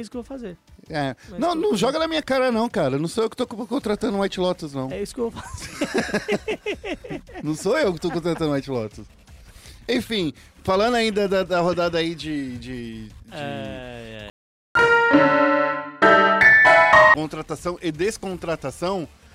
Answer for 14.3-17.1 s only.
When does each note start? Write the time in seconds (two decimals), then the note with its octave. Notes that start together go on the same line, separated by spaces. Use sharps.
14.75 A#4 A#5 F6
15.11 D3 C#4
16.02 G3 D#4 A4 E5 G6
16.41 A6 B6 C#7
16.65 E5 F#5 G#5 B5
16.93 D#5 A5 A#5 C6 C#6 A#6